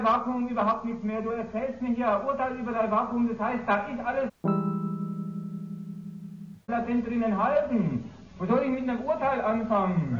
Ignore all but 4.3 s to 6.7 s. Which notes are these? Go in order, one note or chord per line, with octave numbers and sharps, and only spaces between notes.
E3 G3 G#3 E6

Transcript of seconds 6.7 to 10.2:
latent drin enthalten. Wo soll ich mit einem Urteil anfangen?